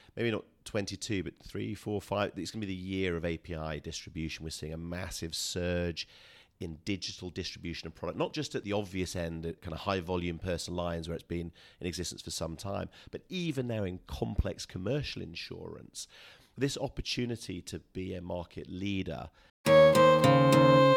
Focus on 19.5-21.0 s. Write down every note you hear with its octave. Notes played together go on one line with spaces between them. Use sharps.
D#2 C#5
D#2 C5
C#3 C5
D#2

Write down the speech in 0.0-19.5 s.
maybe not 22, but three, four, five, it's going to be the year of API distribution. We're seeing a massive surge in digital distribution of product, not just at the obvious end, at kind of high volume personal lines where it's been in existence for some time, but even now in complex commercial insurance. This opportunity to be a market leader